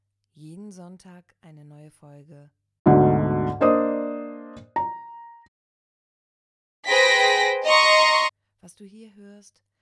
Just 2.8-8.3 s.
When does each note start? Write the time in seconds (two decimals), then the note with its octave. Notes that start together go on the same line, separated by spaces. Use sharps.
2.86 D2 G#2 B2 D3
3.61 A#3 D4 C5 D5 D#5 D#6
4.76 A#5
6.87 G#4 B4 C5 G5 A#6 B6
7.65 D#5 A#5 C6 C#6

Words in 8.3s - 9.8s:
Was du hier hörst,